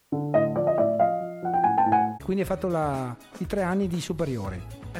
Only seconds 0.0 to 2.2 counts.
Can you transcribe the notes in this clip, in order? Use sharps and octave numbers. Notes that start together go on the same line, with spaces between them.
D3
A2 D#5
F3 D5
D#5
A2 D5 E5
F3 D#5 F5
F3
F3 F#5
G5
A2 F#5 G#5
G5 A5
A2
F#5 G#5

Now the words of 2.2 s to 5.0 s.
quindi hai fatto la- i tre anni di superiori. Eh